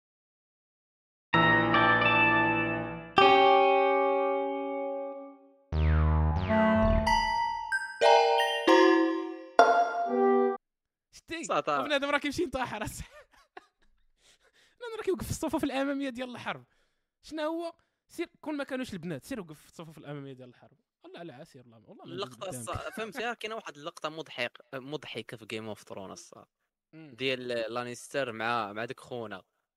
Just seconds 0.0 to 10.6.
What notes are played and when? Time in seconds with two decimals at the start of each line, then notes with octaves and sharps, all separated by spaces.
1.34 A#1 E3 A#5 E6
1.74 D5 G5 A5
2.01 D5 A5
3.18 C#4 G4
5.72 D#2
6.36 F#2
6.49 A3
6.82 D#1
7.07 A5 A#5 B6
7.72 G6
8.01 A#4 D5 E5 G5 G#5 A#5
8.38 A#6 F7 G7
8.67 E4 F#4 C5 F#5 A#5 C6
9.59 F5
10.07 B3 G4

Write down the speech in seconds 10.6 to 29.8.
شتي. بنادم راه كيمشي أصاحبي. بنادم راه كيوقف في الصفوف الأمامية ديال الحرب. شنو هو؟ سير كون ما كانوش البنات سير وقف في الصفوف الأمامية ديال الحرب. والله لا سير والله والله اللقطة فهمتي؟ كاينة واحد اللقطة مضحك مضحكة في Game of Thrones مم. ديال Lannister مع مع داك خونا.